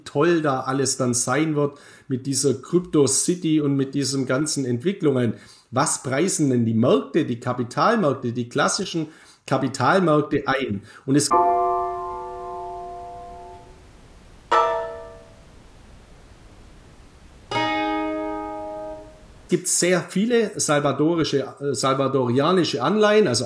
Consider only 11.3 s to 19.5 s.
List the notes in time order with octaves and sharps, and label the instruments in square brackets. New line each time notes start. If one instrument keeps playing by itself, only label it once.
[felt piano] F#4 B4 F5 A5 C6 D6
[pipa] A#4 D5 E5 A5
[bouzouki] D#4 G#4